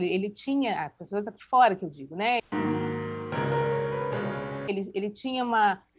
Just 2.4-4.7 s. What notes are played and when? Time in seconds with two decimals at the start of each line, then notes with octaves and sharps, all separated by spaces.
2.52 G#2 D#3 F#3 A#3
3.32 C#2 C#3 G#3 A#4
3.52 A#4
3.72 C#5
3.92 B4
4.11 C#2 C#3 G#3 C#4
4.52 C#4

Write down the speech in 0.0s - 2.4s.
Ele, ele tinha, as pessoas aqui fora que eu digo, né?